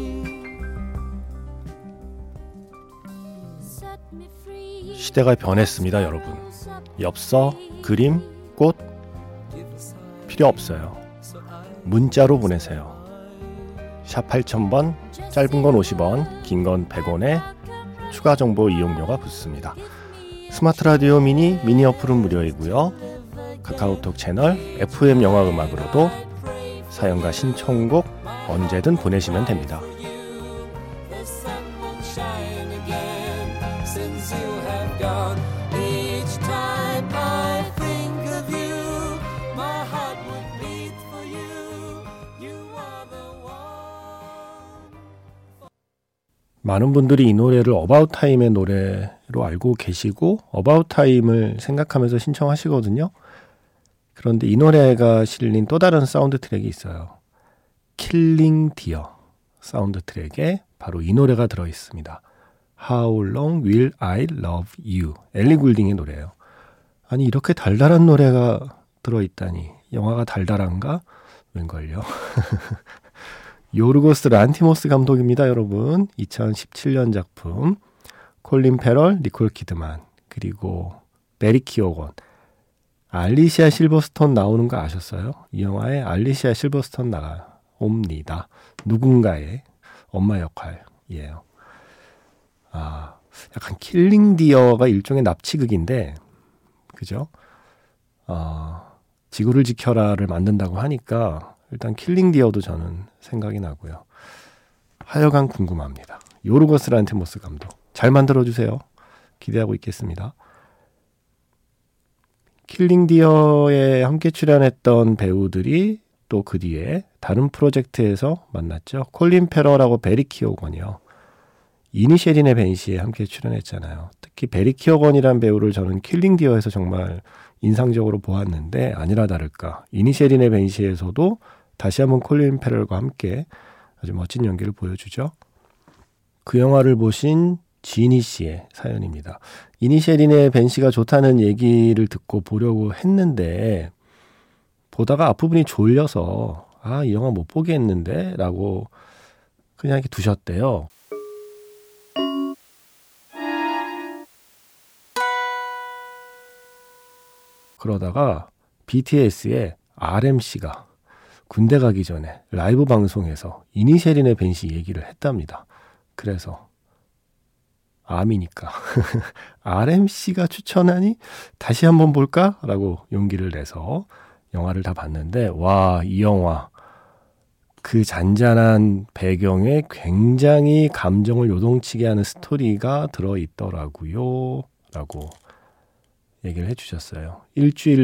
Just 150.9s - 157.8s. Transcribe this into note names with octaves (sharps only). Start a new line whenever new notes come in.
G#4
C#4 F#4 E5
D4 E4 F4 G#5 A#5
B4 F#5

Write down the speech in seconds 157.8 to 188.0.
그러다가 BTS의 RMC가 군대 가기 전에 라이브 방송에서 이니셜인의 벤씨 얘기를 했답니다. 그래서 암이니까. RMC가 추천하니 다시 한번 볼까? 라고 용기를 내서 영화를 다 봤는데, 와, 이 영화. 그 잔잔한 배경에 굉장히 감정을 요동치게 하는 스토리가 들어있더라고요. 라고 얘기를 해주셨어요. 일주일